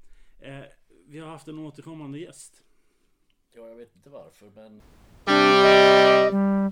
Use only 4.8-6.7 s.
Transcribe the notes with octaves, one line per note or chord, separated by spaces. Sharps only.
C3 G3 D4
D#5
G3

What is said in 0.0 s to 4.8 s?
Eh, Vi har haft en återkommande gäst. Ja, jag vet inte varför, men...